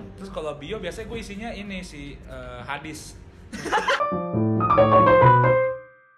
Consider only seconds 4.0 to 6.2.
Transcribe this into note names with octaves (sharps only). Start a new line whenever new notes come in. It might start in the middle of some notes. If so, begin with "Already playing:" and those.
Already playing: D5 D6
F3
A2
F3 D#6
D6
A2 C#5 C#6
C#5 C#6
F3
C5 C6
B2 B4 B5
C5 C6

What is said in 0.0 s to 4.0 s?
Terus kalau bio biasanya gue isinya ini si eh, hadis.